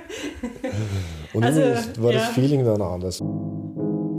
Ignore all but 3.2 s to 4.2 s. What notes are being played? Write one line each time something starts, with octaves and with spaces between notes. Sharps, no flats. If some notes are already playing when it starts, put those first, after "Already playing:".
Already playing: G#1 G#2 E3 G#3
G#1 G#2 E3 G#3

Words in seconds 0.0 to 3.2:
und also, war ja. das Feeling dann anders.